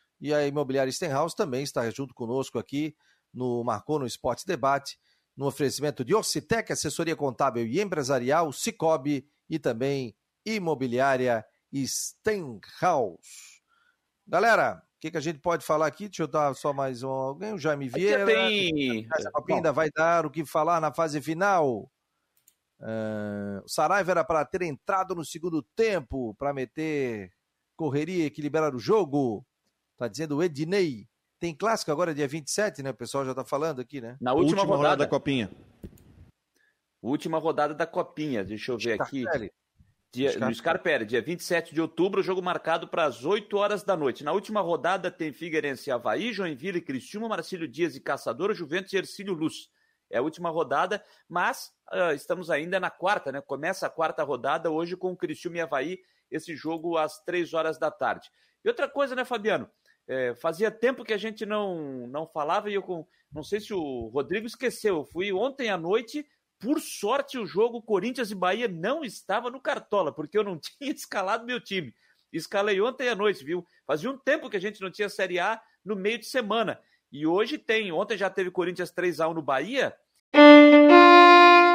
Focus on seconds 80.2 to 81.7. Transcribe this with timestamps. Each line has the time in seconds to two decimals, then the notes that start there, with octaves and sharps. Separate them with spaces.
80.35 D4
80.90 F4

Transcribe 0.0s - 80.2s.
E a Imobiliária Stenhouse também está junto conosco aqui no Marcou no Esporte Debate. no oferecimento de Orcitec, assessoria contábil e empresarial, Cicobi e também imobiliária Stenhouse. Galera, o que, que, a gente pode falar aqui? Deixa eu dar só mais um, alguém. O Jaime Vieira. Tem... Ainda vai dar o que falar na fase final. Uh, o Saraiva era para ter entrado no segundo tempo, para meter correria e equilibrar o jogo. Tá dizendo o Ednei. Tem clássico agora, dia 27, né? O pessoal já tá falando aqui, né? Na última, última rodada. rodada da Copinha. Última rodada da Copinha. Deixa eu ver Scarpelli. aqui. Dia, Scarpelli. no Scarpelli, dia 27 de outubro, jogo marcado para as 8 horas da noite. Na última rodada tem Figueirense Havaí, Joinville, Cristiúma, Marcílio Dias e Caçador, Juventus e Ercílio Luz. É a última rodada, mas uh, estamos ainda na quarta, né? Começa a quarta rodada hoje com o Cristiúma e Havaí, esse jogo às três horas da tarde. E outra coisa, né, Fabiano? É, fazia tempo que a gente não, não falava e eu não sei se o Rodrigo esqueceu. Eu fui ontem à noite, por sorte, o jogo Corinthians e Bahia não estava no Cartola, porque eu não tinha escalado meu time. Escalei ontem à noite, viu? Fazia um tempo que a gente não tinha Série A no meio de semana. E hoje tem, ontem já teve Corinthians 3x1 no Bahia,